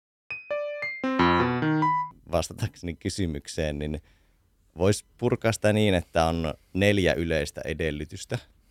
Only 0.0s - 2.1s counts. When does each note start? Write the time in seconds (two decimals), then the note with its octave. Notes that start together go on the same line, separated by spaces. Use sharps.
0.31 D#7
0.51 D5
0.82 C7
1.04 C4
1.19 F2
1.40 B2
1.62 D#3
1.82 B5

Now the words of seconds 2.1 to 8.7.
vastatakseni kysymykseen, niin voisi purkaa sitä niin, että on neljä yleistä edellytystä